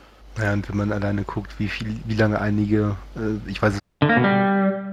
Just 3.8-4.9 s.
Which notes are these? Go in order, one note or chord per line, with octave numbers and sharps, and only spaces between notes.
D3
A#3
B2
G3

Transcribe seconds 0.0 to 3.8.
Ja, und wenn man alleine guckt, wie viel, wie lange einige, äh, ich weiß es